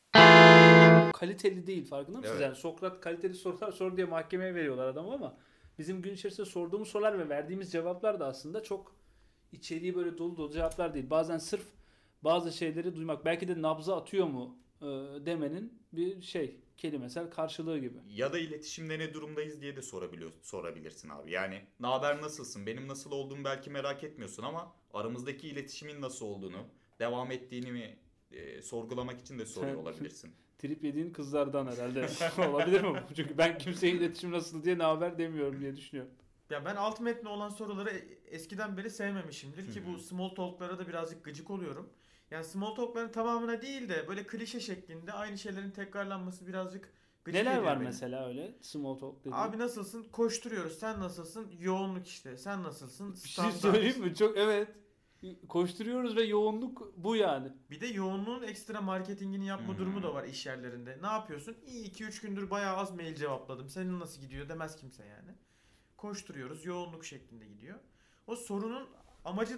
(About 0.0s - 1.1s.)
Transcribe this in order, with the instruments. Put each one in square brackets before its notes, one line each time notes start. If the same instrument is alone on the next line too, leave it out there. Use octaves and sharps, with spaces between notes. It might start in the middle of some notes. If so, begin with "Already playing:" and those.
[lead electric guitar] E3 A3 [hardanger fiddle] F4 G#4